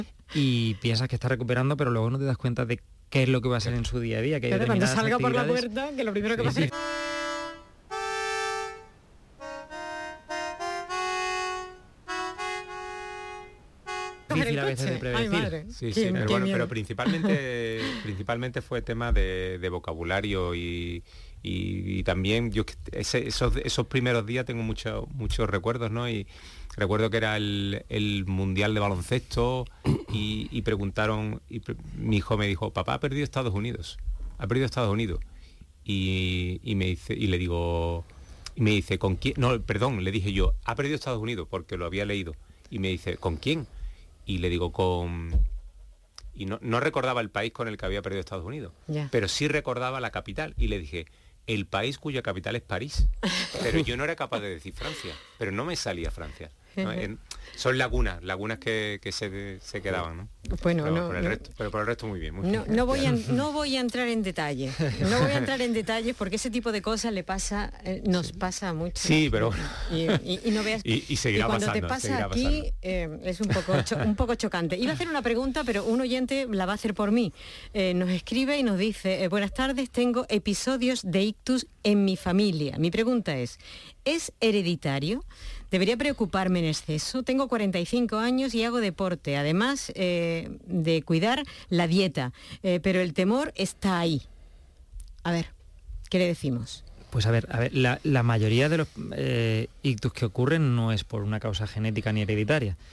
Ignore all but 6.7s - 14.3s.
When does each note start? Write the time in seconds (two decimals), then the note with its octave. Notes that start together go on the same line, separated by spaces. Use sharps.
6.72 D4 E4
7.92 G4 A4
9.40 C#4 D#4
9.70 D#4 F4
10.30 D#4 F4
10.60 F4 G4
10.90 F#4 G#4
12.08 E4 F#4
12.38 F#4 G#4
12.68 F#4 G#4
13.87 F#4 G#4